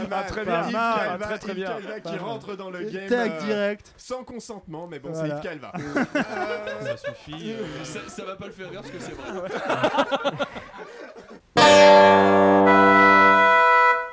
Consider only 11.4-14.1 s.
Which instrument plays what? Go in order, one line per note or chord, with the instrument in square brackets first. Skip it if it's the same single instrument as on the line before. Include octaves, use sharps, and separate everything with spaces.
[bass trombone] G2 [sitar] A#3 D4 [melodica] C#5
[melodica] B4 E5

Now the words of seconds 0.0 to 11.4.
Ah, très pas bien. mal. Yves très, très Calva- bien. Yves Calva qui Pas mal. rentre dans le game Tac, euh, direct. sans consentement, mais bon, Voilà. c'est Yves Calva. Euh, Ça suffit. euh, Ça, ça va pas le faire rire parce que c'est vrai.